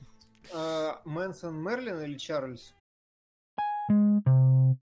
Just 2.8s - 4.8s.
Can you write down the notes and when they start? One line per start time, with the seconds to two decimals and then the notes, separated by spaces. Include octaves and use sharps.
3.58 G#5
3.90 G#3
4.26 C3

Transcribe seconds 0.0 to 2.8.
А, Мэнсон Мерлин или Чарльз?